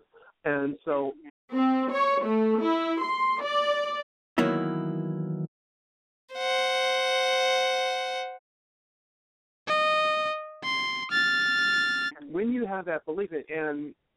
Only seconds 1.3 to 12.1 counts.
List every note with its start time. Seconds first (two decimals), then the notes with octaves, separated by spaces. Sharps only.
1.52 C4
1.91 C#5
2.24 A3
2.60 E4
3.03 C6
3.42 D5
4.38 D#3 E3 F#3 A#3 B3 E4
6.35 C5 F#5
9.67 D#5
10.64 C6
11.11 F6 A6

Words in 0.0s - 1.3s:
And so